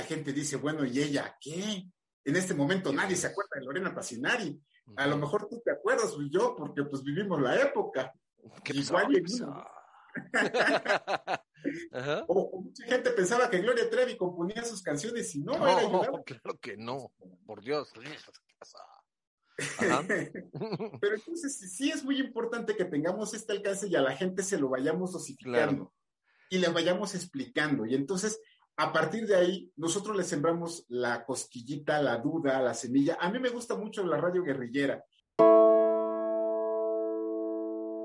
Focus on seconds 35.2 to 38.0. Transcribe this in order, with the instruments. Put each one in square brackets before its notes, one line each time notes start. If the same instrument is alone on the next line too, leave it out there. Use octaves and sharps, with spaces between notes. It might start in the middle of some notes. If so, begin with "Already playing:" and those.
[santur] A3 E4